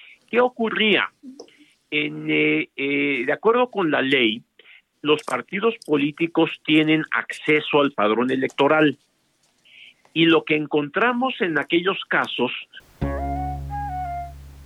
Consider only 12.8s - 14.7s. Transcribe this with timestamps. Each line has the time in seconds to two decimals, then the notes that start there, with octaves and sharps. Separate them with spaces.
13.01 C#2 C#3 C#5
13.18 F5
13.36 F#5
13.70 G#5
13.89 F#5
14.05 F5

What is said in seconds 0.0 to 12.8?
¿Qué ocurría? En, eh, de acuerdo con la ley, los partidos políticos tienen acceso al padrón electoral. Y lo que encontramos en aquellos casos